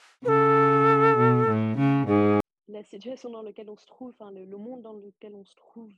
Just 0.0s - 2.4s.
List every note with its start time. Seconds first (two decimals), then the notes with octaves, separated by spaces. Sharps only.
0.24 C#3 B4
0.28 A4
1.17 B2
1.47 A2
1.77 C#3
2.07 G#2 G#4